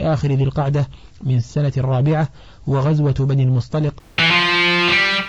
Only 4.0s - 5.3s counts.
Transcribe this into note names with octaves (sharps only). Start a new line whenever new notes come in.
E3
F3
G3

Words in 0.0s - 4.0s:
آخر ذي القعدة من السنة الرابعة وغزوة بني المصطلق